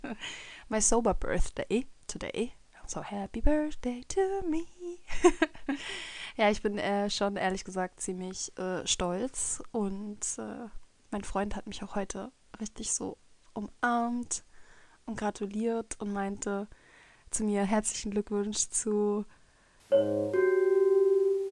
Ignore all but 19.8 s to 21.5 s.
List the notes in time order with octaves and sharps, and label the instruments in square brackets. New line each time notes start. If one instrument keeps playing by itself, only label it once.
[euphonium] G#2 [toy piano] C#5
[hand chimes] F#4 [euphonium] G4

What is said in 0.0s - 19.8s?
my sober birthday today. So happy birthday to me. ja, ich bin äh, schon ehrlich gesagt ziemlich äh, stolz und äh, mein Freund hat mich auch heute richtig so umarmt und gratuliert und meinte zu mir herzlichen Glückwunsch zu